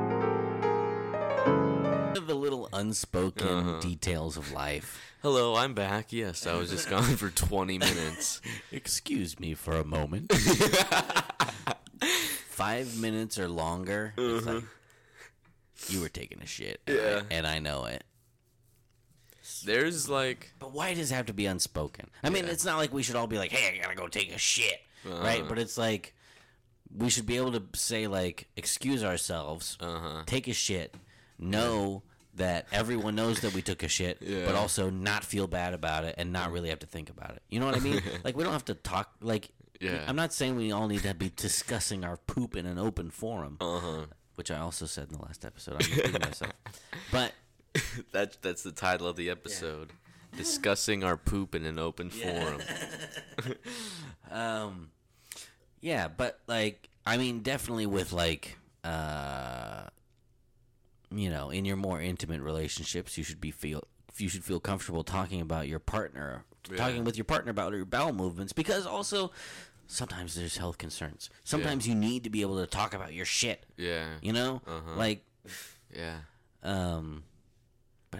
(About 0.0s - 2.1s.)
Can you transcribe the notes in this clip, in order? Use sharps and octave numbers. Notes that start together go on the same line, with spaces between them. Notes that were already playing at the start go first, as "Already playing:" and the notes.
Already playing: A2 F3 G#3 C4 F#4 G#4
A#4
G4 A4
G#4 A#4
D#5
D5
C#5
C5
F#2 C#3 E3 G#3 C#4 A4 B4
D5
D#5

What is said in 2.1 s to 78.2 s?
of the little unspoken Uh-huh. details of life. Hello, I'm back. Yes, I was just gone for 20 minutes. Excuse me for a moment. Five minutes or longer. It's like, you were taking a shit. and I- Yeah. And I know it. There's like, But why does it have to be unspoken? I mean, Yeah. it's not like we should all be like, hey, I gotta go take a shit. Right? But it's like, we should be able to say, like, excuse ourselves, uh-huh. take a shit, know that everyone knows that we took a shit, Yeah. but also not feel bad about it and not really have to think about it. You know what I mean? like, we don't have to talk, like, Yeah. I'm not saying we all need to be discussing our poop in an open forum, uh-huh. which I also said in the last episode. I'm repeating myself. But That, that's the title of the episode. Discussing our poop in an open forum. Um, yeah, but like, I mean, definitely with like, uh, you know, in your more intimate relationships, you should be feel you should feel comfortable talking about your partner, Yeah. talking with your partner about your bowel movements, because also sometimes there's health concerns. Sometimes you need to be able to talk about your shit. Yeah. You know, Uh-huh. like, Yeah. um, but